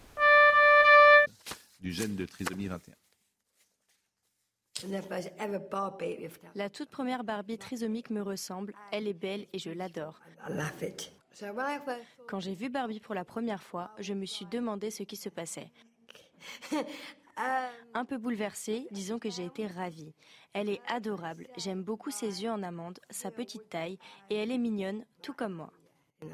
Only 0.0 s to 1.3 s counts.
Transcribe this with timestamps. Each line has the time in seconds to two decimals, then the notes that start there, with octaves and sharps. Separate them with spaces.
0.19 D5
0.51 D5
0.83 D5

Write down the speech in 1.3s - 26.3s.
du gène de trisomie 21. La toute première Barbie trisomique me ressemble, elle est belle et je l'adore. Quand j'ai vu Barbie pour la première fois, je me suis demandé ce qui se passait. Un peu bouleversée, disons que j'ai été ravie. Elle est adorable, j'aime beaucoup ses yeux en amande, sa petite taille, et elle est mignonne, tout comme moi.